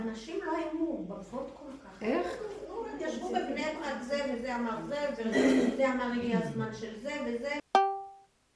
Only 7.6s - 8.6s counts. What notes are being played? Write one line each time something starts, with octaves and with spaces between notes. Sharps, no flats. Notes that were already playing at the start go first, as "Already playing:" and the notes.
G4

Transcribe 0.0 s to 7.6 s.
אנשים לא האמרו, בבות כל כך. איך? לא ישבו בבני ברק זה וזה אמר זה, וזה אמר הגיע הזמן של זה וזה,